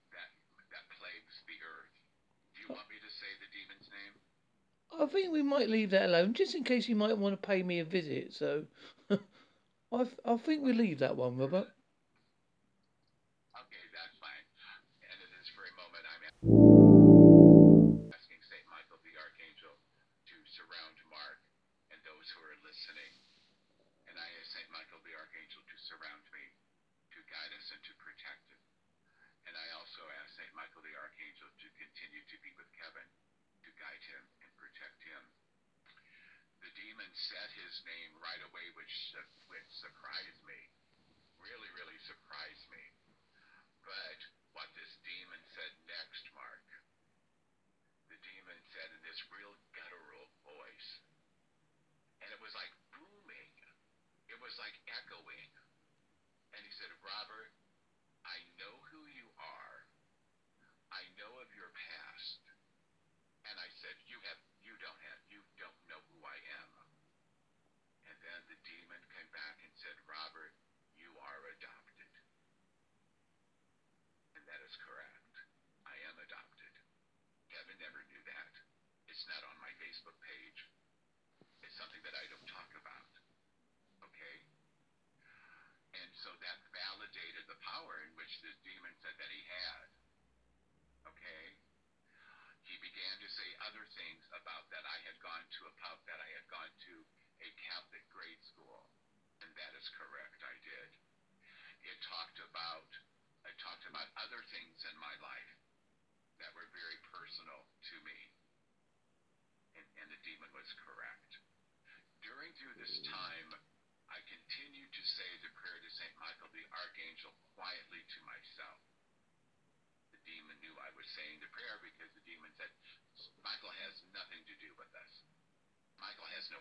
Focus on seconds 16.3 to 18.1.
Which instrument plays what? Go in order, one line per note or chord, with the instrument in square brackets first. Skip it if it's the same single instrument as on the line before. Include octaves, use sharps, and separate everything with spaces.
[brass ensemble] A1 A2 E3 G3 D4